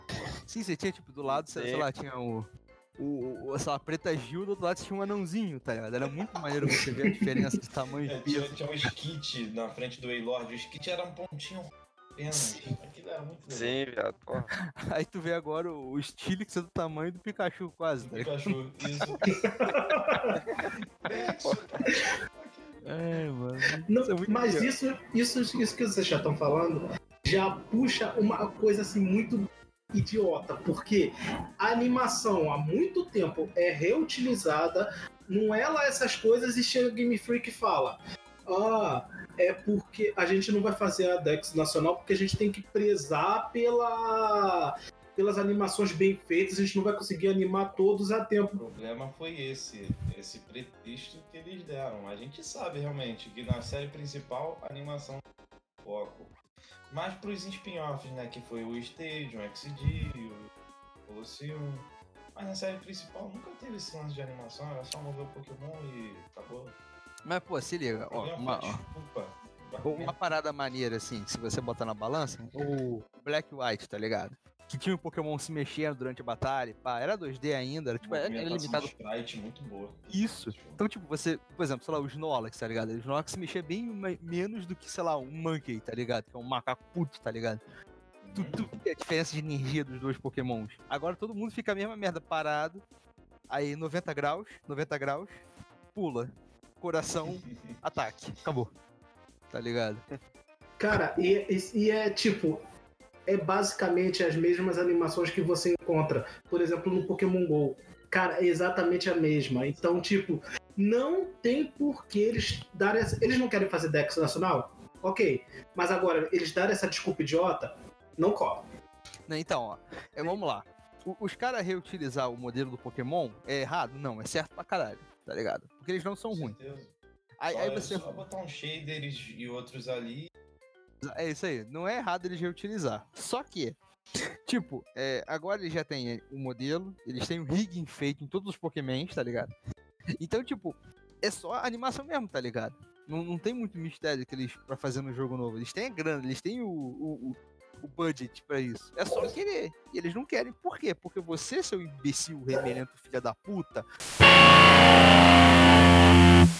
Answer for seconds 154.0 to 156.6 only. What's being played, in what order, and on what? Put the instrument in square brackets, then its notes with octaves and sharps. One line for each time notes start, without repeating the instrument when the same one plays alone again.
[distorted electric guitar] F2 C#5